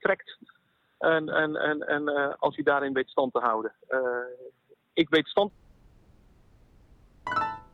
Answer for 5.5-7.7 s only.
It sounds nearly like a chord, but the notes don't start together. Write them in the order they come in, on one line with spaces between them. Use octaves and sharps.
B5 F#6 E6 A5